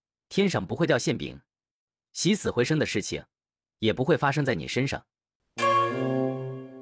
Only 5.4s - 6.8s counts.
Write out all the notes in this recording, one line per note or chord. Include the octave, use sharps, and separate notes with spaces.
A#2 A#3 F4 A4 C#5
C3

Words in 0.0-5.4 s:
天上不会掉馅饼，起死回生的事情也不会发生在你身上。